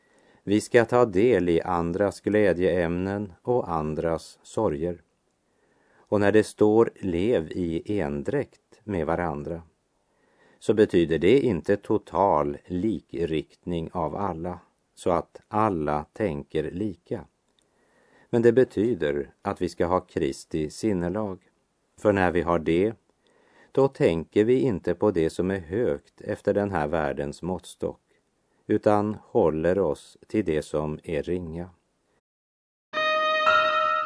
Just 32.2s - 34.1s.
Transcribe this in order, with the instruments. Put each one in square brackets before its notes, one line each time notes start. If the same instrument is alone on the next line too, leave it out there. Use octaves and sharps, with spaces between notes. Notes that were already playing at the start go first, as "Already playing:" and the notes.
[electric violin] D#5
[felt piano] E6 F6